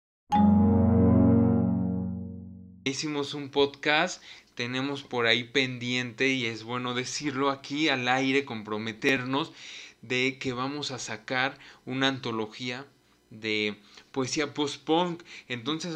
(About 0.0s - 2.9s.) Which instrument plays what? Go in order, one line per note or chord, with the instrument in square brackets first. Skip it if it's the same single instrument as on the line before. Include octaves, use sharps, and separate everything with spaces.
[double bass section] F#2 A#2 [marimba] G#3 G#5